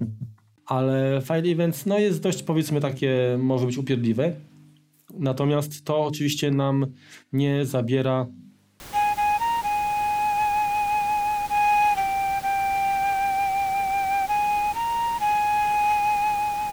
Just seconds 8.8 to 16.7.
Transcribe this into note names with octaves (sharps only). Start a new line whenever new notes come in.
G#5
G#5
A#5
G#5
G#5
G5
G5
G#5
A#5
G#5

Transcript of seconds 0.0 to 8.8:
Ale file events no jest dość powiedzmy takie, może być upierdliwe. Natomiast to oczywiście nam nie zabiera